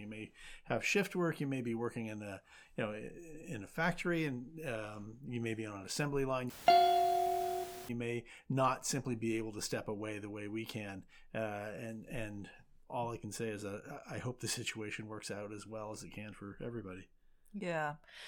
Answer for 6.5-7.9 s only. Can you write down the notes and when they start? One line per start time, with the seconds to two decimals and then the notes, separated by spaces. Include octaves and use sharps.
6.68 F#4 F5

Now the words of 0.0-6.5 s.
You may have shift work, you may be working in a, you know, in a factory, and um, you may be on an assembly line.